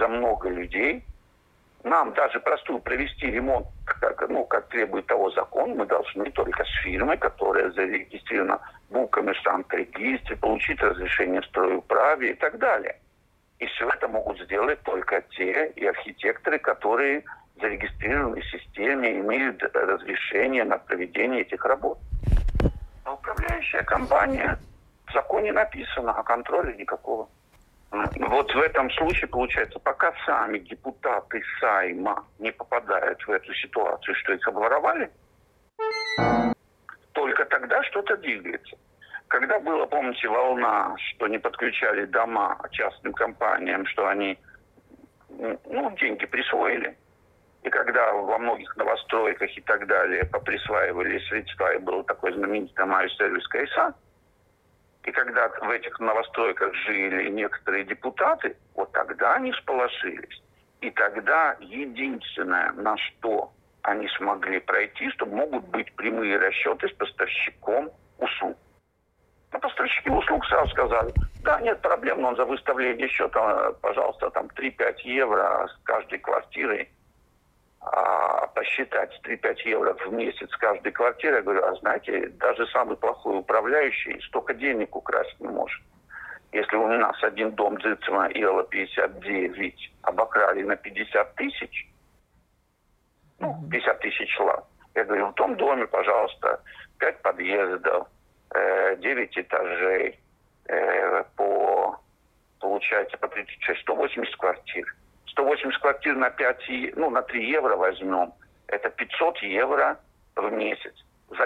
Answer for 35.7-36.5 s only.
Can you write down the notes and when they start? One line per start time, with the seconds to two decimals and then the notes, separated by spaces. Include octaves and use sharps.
35.79 A4
35.91 C7
36.05 B6
36.18 A#1 A#2 E3 F#5
36.32 A#3 B3